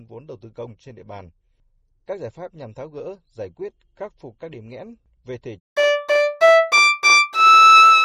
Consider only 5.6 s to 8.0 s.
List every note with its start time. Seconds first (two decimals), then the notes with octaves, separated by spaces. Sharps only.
5.77 D5
6.09 D5
6.42 E5
6.72 D6
7.04 D6
7.36 E6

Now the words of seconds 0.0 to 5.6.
vốn đầu tư công trên địa bàn. Các giải pháp nhằm tháo gỡ, giải quyết, khắc phục các điểm nghẽn về thể